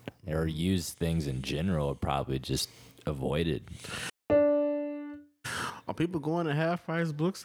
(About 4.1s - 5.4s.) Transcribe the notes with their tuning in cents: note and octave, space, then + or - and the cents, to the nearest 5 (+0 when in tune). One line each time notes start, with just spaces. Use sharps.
D4 -10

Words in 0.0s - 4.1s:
or used things in general are probably just avoided.